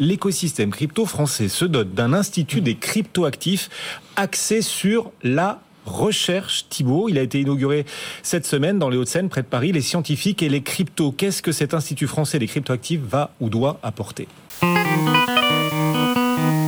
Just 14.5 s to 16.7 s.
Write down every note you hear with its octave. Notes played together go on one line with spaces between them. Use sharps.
F3
G#4
D#3 G4
B3
B4
B3
D#5
D5
D#3
D#3
B3
B3
D#3